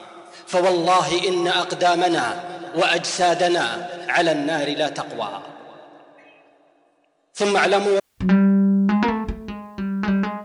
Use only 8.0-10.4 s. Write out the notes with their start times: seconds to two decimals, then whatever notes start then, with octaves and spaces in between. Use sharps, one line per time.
8.20 F#3
8.29 G3
8.89 G#3
9.03 A#3
9.08 A3
9.28 A3
9.48 G#3
9.78 G3
10.03 G#3
10.08 G3
10.23 G#3